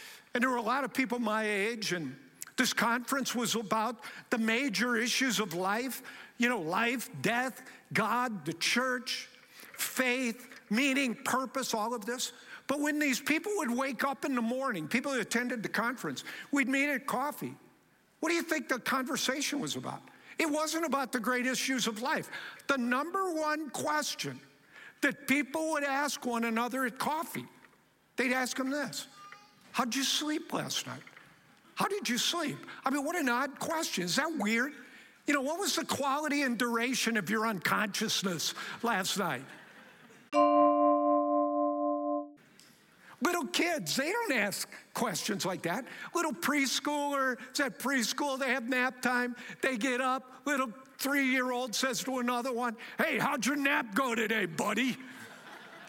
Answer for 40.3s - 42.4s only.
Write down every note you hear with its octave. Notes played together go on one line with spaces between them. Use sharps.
D4 D5 F5 C6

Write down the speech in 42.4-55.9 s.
Little kids, they don't ask questions like that. Little preschooler, it's at preschool, they have nap time, they get up. Little three year old says to another one, Hey, how'd your nap go today, buddy?